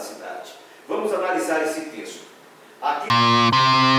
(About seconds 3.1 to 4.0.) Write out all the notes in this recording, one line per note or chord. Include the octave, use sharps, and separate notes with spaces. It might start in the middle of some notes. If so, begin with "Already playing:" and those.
Already playing: A#2
C3